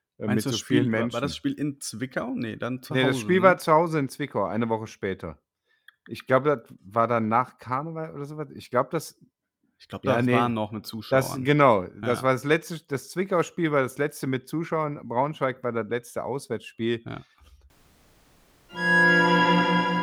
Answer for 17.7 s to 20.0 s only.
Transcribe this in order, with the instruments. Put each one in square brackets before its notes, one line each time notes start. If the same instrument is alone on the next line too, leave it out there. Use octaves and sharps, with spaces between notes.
[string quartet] B2 F3 D4 B5 F6 G#6